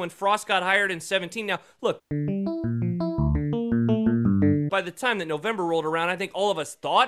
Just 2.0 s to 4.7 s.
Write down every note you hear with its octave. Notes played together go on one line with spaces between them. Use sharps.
D3
G3
E4
A#2
F3
E4
D2
D3
A#3
A#2
A3
A#2
G2
D3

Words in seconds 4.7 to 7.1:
by the time that November rolled around, I think all of us thought